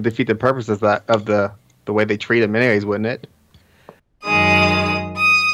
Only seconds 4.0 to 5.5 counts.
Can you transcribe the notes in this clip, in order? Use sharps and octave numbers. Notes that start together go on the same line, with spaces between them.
F#2 D#3 G#3 D#6
D#6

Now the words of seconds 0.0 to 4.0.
defeat the purpose of that of the the way they treat him, anyways, wouldn't it?